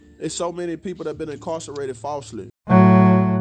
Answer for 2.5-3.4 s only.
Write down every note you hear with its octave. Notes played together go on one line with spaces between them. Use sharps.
A2 F#3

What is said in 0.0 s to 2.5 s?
it's so many people that have been incarcerated falsely.